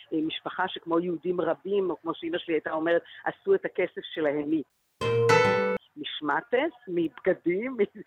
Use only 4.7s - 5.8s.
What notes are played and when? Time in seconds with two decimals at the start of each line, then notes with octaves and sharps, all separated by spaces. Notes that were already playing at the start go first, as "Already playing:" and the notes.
5.01 A#2 A#4 C5
5.29 A4 B4
5.45 G3